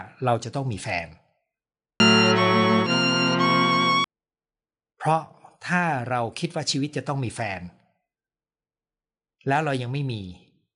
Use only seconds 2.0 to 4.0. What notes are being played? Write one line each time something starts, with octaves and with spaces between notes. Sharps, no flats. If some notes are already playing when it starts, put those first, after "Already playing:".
Already playing: A2 F#3 A3 F6
C#6
C3 F3 A#3 F6
C#6